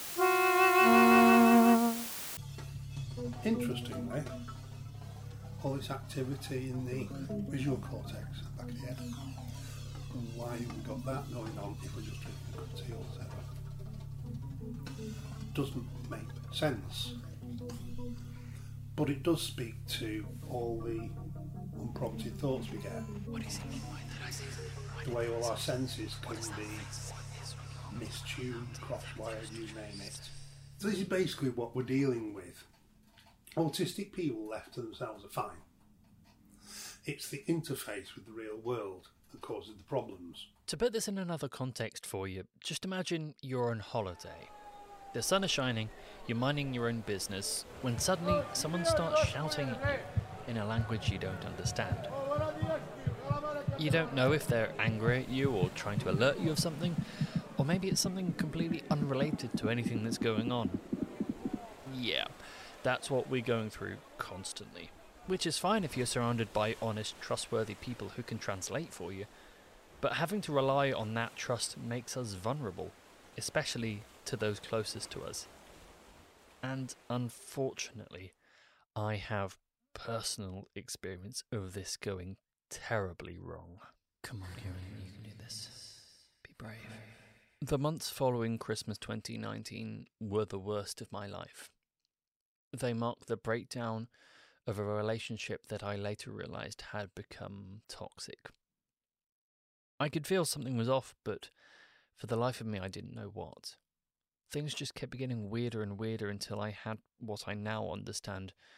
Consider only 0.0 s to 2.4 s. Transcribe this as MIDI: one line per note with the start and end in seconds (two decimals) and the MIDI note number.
0.17 1.72 65
0.17 1.72 66
0.82 2.07 58